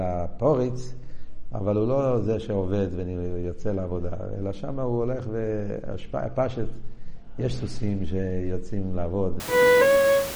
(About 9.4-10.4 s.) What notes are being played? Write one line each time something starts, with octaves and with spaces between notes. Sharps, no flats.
B4
C#5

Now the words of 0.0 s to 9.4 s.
הפוריץ, אבל הוא לא זה שעובד ויוצא לעבודה, אלא שם הוא הולך והפשט, יש סוסים שיוצאים לעבוד